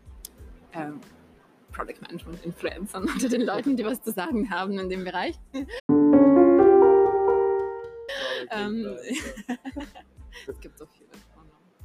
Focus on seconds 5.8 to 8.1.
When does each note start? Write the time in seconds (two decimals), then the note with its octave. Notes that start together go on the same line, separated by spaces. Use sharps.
5.89 D3
6.13 C#4
6.36 F4
6.59 G4
6.82 A#4
7.05 G4
7.28 A#4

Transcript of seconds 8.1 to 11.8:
ähm, es gibt so viele.